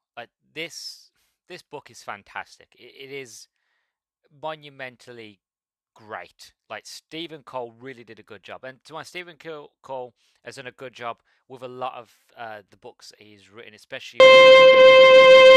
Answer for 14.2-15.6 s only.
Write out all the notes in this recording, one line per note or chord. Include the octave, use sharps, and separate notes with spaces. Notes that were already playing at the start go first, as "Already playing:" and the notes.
Already playing: C5
C5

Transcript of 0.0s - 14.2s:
Like this, this book is fantastic. it, it is monumentally great. Like Stephen Cole really did a good job, and to my Stephen Cole has done a good job with a lot of uh, the books he's written, especially